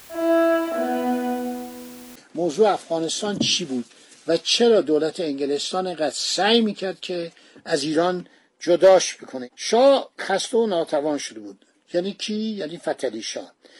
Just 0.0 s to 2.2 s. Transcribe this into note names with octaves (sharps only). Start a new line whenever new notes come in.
E4
B3